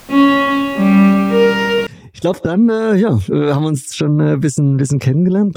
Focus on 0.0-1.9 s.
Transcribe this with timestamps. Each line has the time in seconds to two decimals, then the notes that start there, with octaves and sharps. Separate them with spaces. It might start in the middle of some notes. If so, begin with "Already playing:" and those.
0.11 C#4
0.77 G3
1.32 A#4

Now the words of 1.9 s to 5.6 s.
Ich glaube, dann äh, ja, äh, haben wir uns schon ein äh, bisschen, bisschen kennengelernt